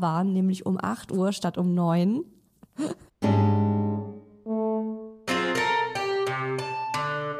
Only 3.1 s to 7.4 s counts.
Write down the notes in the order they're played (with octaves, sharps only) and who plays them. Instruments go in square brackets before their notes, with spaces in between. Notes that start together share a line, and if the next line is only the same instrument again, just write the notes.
[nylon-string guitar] G#2 G3 G#3 C#4 D4 G#4
[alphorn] A3
[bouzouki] F#3 C4 F4 G#4
A4 A#4
G4
C3
A5
D3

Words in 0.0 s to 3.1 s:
waren, nämlich um acht Uhr statt um neun.